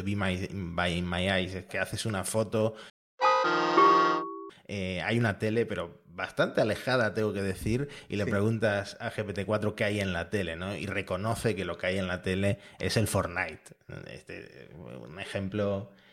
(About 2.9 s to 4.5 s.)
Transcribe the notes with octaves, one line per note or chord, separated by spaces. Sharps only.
C5 G#5 A5 B5 D#6
D#3 F3
E4 G4 C#6